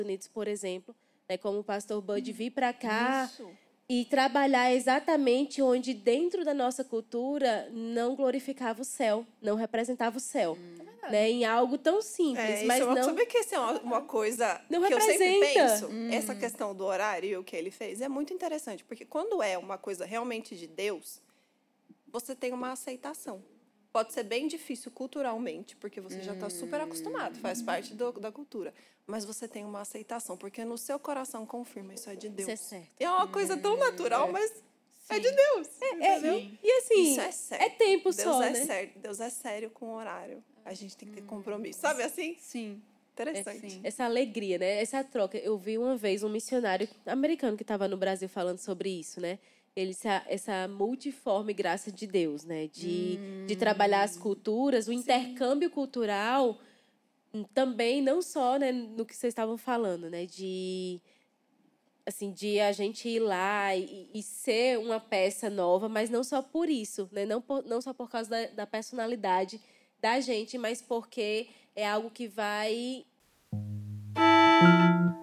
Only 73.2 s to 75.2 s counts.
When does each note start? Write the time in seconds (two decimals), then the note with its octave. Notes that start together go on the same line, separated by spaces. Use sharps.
73.53 G#2
74.17 E4 A5
74.61 F3 F6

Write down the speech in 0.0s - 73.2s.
Unidos, por exemplo, né, como o pastor Bud vir para cá e trabalhar exatamente onde dentro da nossa cultura não glorificava o céu, não representava o céu, né, em algo tão simples, É, isso mas é uma, não Sabe que isso é uma, uma coisa Não que eu sempre representa. penso? Essa questão do horário e o que ele fez é muito interessante. Porque quando é uma coisa realmente de Deus, você tem uma aceitação. Pode ser bem difícil culturalmente, porque você já está super acostumado, faz parte do- da cultura. Mas você tem uma aceitação, porque no seu coração confirma isso é de Deus. é certo. É uma coisa tão natural, mas é de Deus. entendeu? E assim, Isso é sério. é tempo Deus só, é né? sério. Deus é sério com o horário. A gente tem que ter compromisso. Sabe assim? Sim. Interessante. sim. Essa alegria, né? Essa troca. Eu vi uma vez um missionário americano que estava no Brasil falando sobre isso, né? Ele, essa, essa multiforme graça de Deus, né? De, de trabalhar as culturas, o intercâmbio cultural hum, também, não só né, no que vocês estavam falando, né? De assim, de a gente ir lá e, e ser uma peça nova, mas não só por isso, né? Não, por- não só por causa da, da personalidade da gente, mas porque é algo que vai